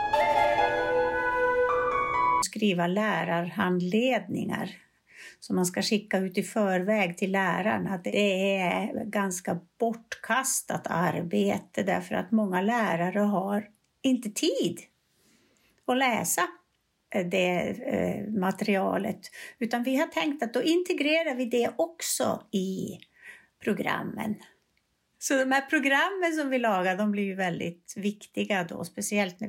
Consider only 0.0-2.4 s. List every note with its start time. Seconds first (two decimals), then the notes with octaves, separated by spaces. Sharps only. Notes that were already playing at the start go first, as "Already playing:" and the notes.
Already playing: G#5
0.13 D5 A5
0.20 F5
0.29 D5
0.36 F5 G#5
0.44 D5
0.58 B4 G#5
1.69 D6
1.91 C#6
2.14 B5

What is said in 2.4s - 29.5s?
skriva lärarhandledningar som man ska skicka ut i förväg till lärarna, det är ganska bortkastat arbete därför att många lärare har inte tid att läsa eh, det eh, materialet. Utan vi har tänkt att då integrerar vi det också i programmen. Så de här programmen som vi lagar de blir ju väldigt viktiga då, speciellt när